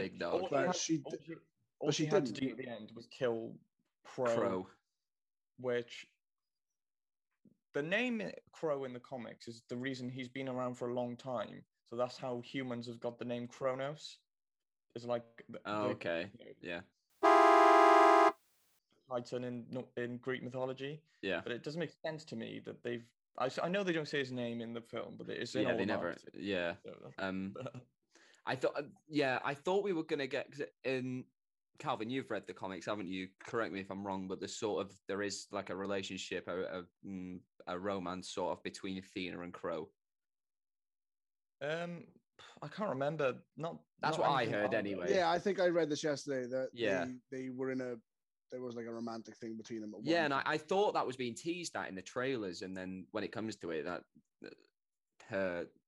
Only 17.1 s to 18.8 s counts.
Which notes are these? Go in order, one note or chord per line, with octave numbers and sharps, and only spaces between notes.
E4 F4 G4 G#4